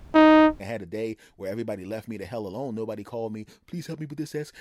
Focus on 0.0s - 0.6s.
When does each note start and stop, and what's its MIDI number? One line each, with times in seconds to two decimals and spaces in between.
0.15 0.47 63